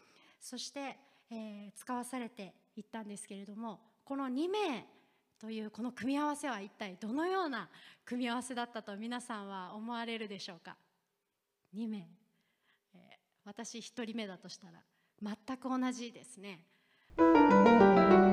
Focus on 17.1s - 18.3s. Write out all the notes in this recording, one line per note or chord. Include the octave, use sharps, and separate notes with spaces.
E4 B4
D4 A#4
G3 B4
A#3 A#4
G3 G4
F#3 E4
G3 F#4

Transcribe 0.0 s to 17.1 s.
そして、えー、使わされていったんですけれどもこの2名 というこの組み合わせは一体どのような組み合わせだったと皆さんは思われるでしょうか 2名、えー、私1人目だとしたら 全く同じですね。